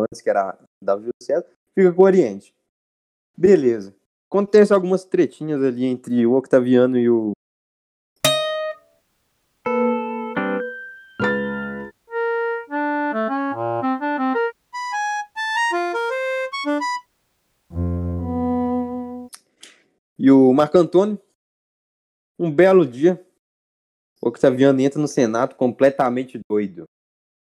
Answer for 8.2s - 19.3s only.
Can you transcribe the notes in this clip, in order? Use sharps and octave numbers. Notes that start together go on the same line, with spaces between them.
D#5
A#3 A4 B4
G3 C4 D4
G6
C#2 B4 F6 A6
A#4
D4
A3
C#4
A#2
C4
D4
C4
A#4
B5
G#5
A5
A#5
F4
A#4
C5
C#6
D4
B5
F2
B3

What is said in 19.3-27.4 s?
e o Marco Antônio. Um belo dia, o Octaviano entra no Senado completamente doido.